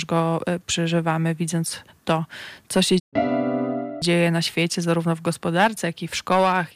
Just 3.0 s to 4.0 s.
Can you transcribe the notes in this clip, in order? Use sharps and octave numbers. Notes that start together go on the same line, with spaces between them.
C3 B3 D4 E5 F5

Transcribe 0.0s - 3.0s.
go e, przeżywamy, widząc to, co się